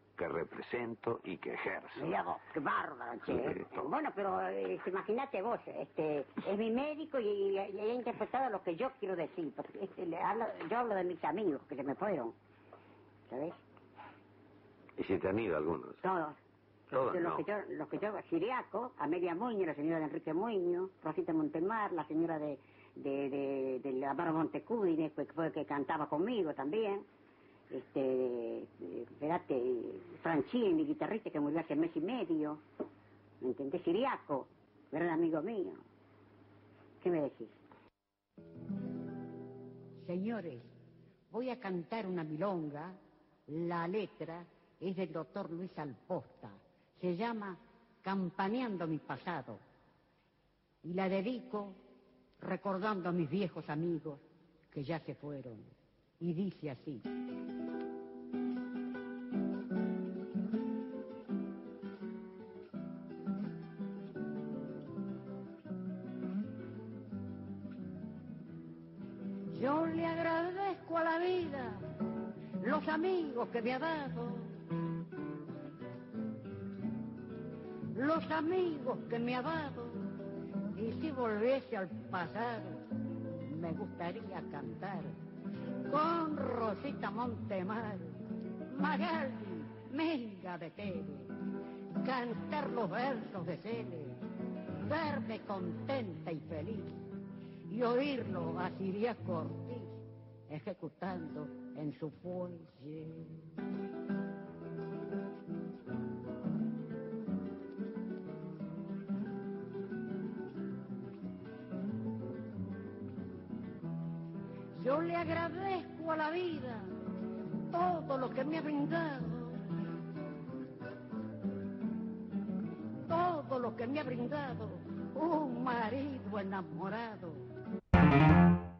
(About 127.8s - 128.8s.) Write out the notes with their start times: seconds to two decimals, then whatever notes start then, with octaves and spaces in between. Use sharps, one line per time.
127.94 F2
128.02 D3
128.11 C#3
128.20 D#3
128.29 F2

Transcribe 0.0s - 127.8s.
que represento y que ejerzo. Vos, qué bárbaro, che. Bueno, pero eh, imagínate vos, este, es mi médico y, y- y ha interpretado lo que yo quiero decir. Porque este, le hablo- yo hablo de mis amigos que se me fueron. ¿Sabes? Y si te han ido algunos. Todos. Todos los no. que yo, los que yo, Siriaco, Amelia Muñoz, la señora de Enrique Muñoz, Rosita Montemar, la señora de, de, de, de la Barra Montecudine, que fue que cantaba conmigo también. Este, espérate, Franchini, mi guitarrista que murió hace mes y medio. ¿Me entendés? Siriaco, gran amigo mío. ¿Qué me decís? Señores, voy a cantar una milonga. La letra es del doctor Luis Alposta. Se llama Campaneando mi pasado. Y la dedico recordando a mis viejos amigos que ya se fueron. Y dice así. Yo le agradezco a la vida los amigos que me ha dado, los amigos que me ha dado, y si volviese al pasado, me gustaría cantar con Rosita Montemar, Magali, Menga de Tele, cantar los versos de Cele, verme contenta y feliz y oírlo a Siriaco Ortiz ejecutando en su fuelle. Vida todo lo que me ha brindado, todo lo que me ha brindado, un marido enamorado,